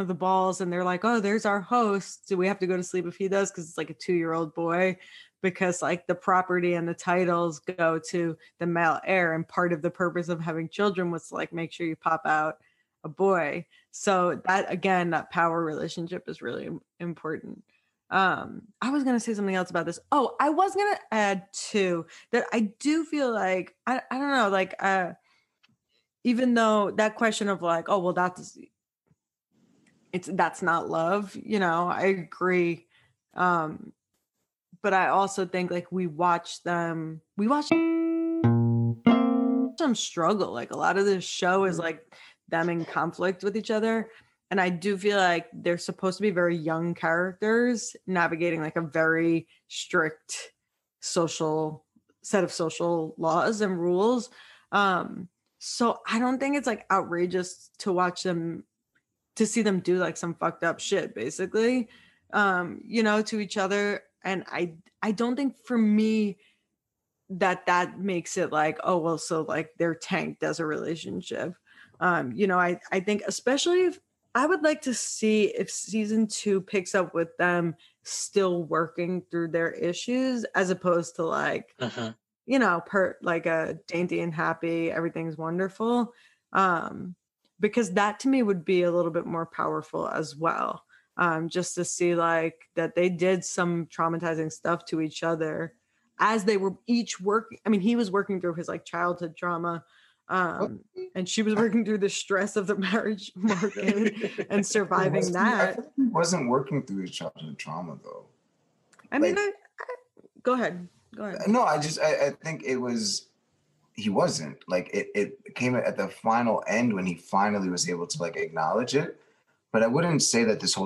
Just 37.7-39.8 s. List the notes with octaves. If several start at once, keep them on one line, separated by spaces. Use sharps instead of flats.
E4
A#2
A#3 C4 E5